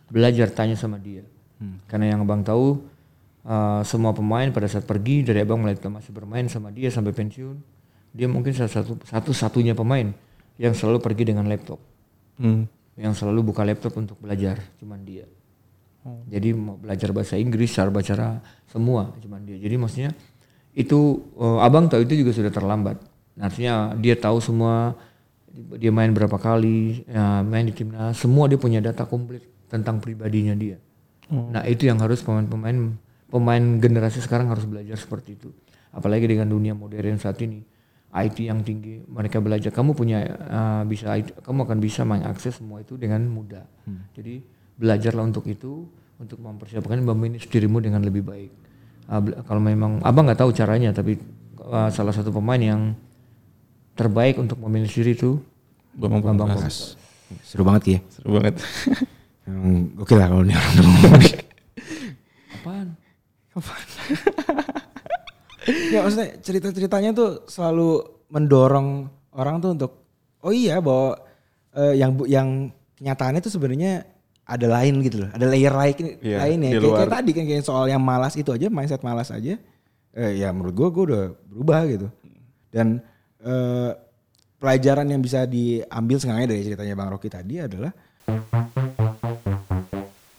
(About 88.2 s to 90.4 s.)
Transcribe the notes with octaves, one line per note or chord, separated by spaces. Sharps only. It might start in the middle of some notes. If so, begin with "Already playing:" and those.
A2
A#2
C3
A2
A#2
G2
F#2
G2